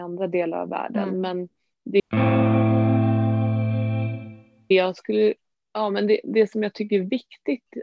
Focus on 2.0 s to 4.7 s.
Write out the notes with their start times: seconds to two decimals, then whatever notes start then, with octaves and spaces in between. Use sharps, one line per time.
2.13 A2 C4